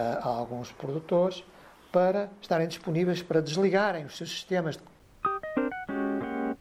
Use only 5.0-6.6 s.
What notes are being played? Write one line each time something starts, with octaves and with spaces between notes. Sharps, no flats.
G4 D#6
D#5
C4 D4 A#4 C5
F#5
G#3 C#4 F#4 G4
G#3 A#3 C#4 G4 F#5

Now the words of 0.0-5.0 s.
a alguns produtores para estarem disponíveis para desligarem os seus sistemas de